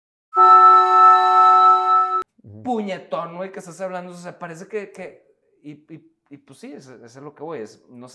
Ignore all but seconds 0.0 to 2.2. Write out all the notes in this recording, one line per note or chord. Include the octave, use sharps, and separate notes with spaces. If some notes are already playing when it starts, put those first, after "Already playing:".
F#4 A5 E6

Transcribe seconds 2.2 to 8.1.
Ujú. Puñetón, güey, que estás hablando, o sea, parece que, que y, y, y pues sí, eso, eso es lo que voy, es,